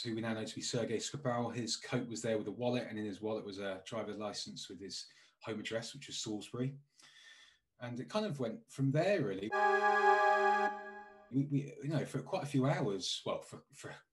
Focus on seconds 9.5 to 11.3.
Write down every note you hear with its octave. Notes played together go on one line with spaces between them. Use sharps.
G#3 G4 G#5